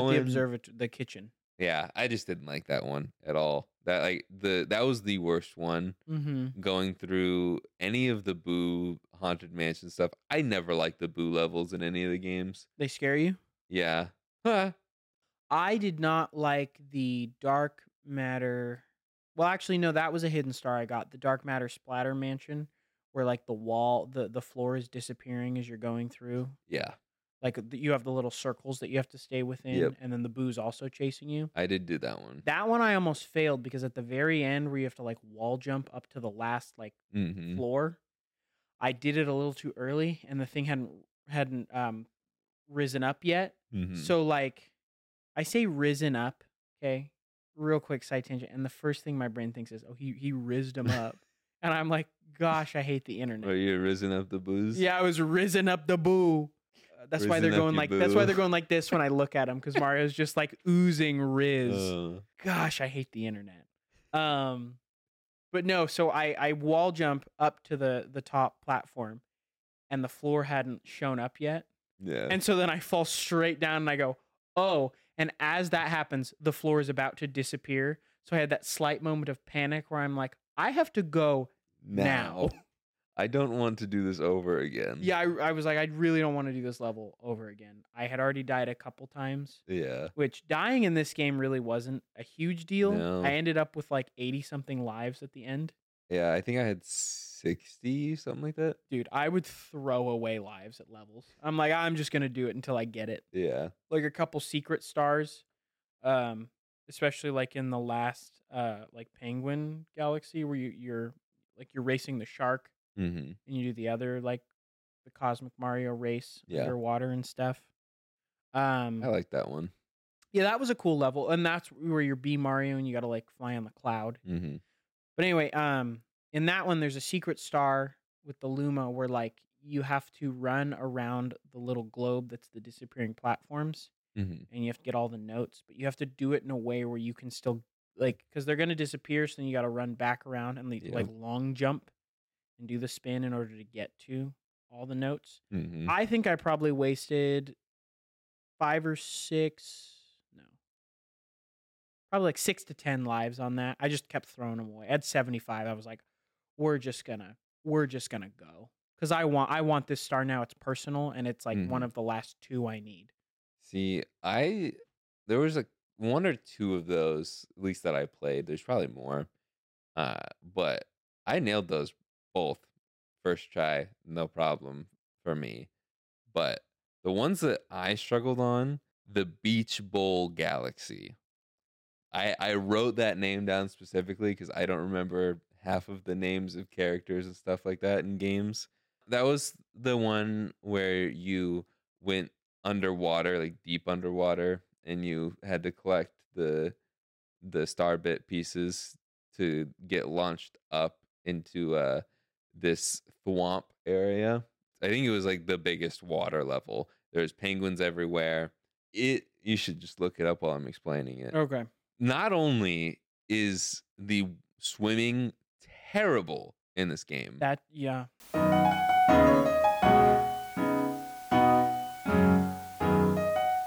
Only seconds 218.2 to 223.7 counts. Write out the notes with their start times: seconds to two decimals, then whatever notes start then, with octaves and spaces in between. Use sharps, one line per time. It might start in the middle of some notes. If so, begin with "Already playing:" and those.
218.34 F#2 D#3 B3 D#4 D#5
218.52 F#5
218.65 G#5
218.71 F#5
218.89 F#5
219.08 D#2 C#3 B3 D#4 D#5
219.27 C#5
219.46 D#5
219.64 G#5
219.82 C#2 B2 G#3 F#5
220.56 C#3 B3 D#4
221.31 B2 B3 D#4 F#5
222.06 F#2 C#3 G#3 C#4
222.80 F#2 D#3 B3 G#4
223.17 D#5
223.36 F#5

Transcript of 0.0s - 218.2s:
about the observatory, the kitchen. Yeah, I just didn't like that one at all. That like the that was the worst one. Mm-hmm. Going through any of the Boo haunted mansion stuff, I never liked the Boo levels in any of the games. They scare you. Yeah, Huh. I did not like the dark matter. Well, actually, no, that was a hidden star I got. The dark matter splatter mansion, where like the wall, the the floor is disappearing as you're going through. yeah. Like you have the little circles that you have to stay within, Yep. and then the boo's also chasing you. I did do that one. That one I almost failed because at the very end, where you have to like wall jump up to the last like hmm floor, I did it a little too early, and the thing hadn't hadn't um risen up yet. hmm So like I say risen up, okay? Real quick side tangent. And the first thing my brain thinks is, oh, he he rizzed him up. and I'm like, gosh, I hate the internet. Are you risen up the boos? Yeah, I was risen up the boo. Uh, that's why they're going like that's why they're going like this when I look at them because Mario's just like oozing riz. Uh, Gosh, I hate the internet. Um, but no, so I I wall jump up to the the top platform, and the floor hadn't shown up yet. yeah. And so then I fall straight down and I go, oh. And as that happens, the floor is about to disappear. So I had that slight moment of panic where I'm like, I have to go. now. I don't want to do this over again. Yeah, I, I was like, I really don't want to do this level over again. I had already died a couple times, Yeah. which dying in this game really wasn't a huge deal. No. I ended up with like 80 something lives at the end. Yeah. I think I had 60, something like that. Dude, I would throw away lives at levels. I'm like, I'm just going to do it until I get it. Yeah. like a couple secret stars um especially like in the last uh like penguin galaxy where you you're like you're racing the shark hmm and you do the other like the cosmic mario race Yeah. underwater and stuff. Um I like that one. yeah that was a cool level and that's where you're bee mario and you gotta like fly on the cloud. Hmm but anyway um in that one there's a secret star with the luma where like you have to run around the little globe that's the disappearing platforms hmm and you have to get all the notes, but you have to do it in a way where you can still like because they're gonna disappear, so then you got to run back around and like, Yeah. like long jump and do the spin in order to get to all the notes. hmm I think I probably wasted five or six, no, probably like six to ten lives on that. I just kept throwing them away. At seventy five, I was like, we're just gonna we're just gonna go because I want I want this star now. It's personal and it's like Mhm. one of the last two I need. See, I there was like one or two of those at least that I played. There's probably more, uh, but I nailed those both first try, no problem for me. But the ones that I struggled on, the Beach Bowl Galaxy. I I wrote that name down specifically because I don't remember half of the names of characters and stuff like that in games. That was the one where you went underwater, like deep underwater, and you had to collect the the star bit pieces to get launched up into uh this thwomp area. I think it was like the biggest water level. There's penguins everywhere. It you should just look it up while I'm explaining it. Okay. Not only is the swimming terrible in this game, That yeah.